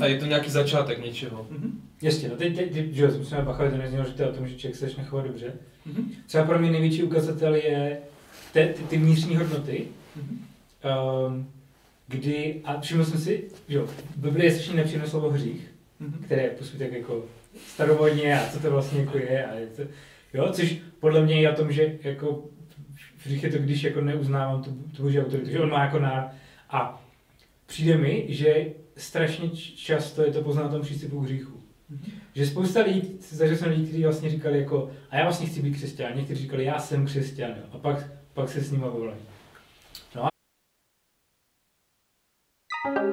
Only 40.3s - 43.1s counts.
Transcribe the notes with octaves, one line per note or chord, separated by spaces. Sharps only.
A#5 D#6 B6
C#4
G#3 G4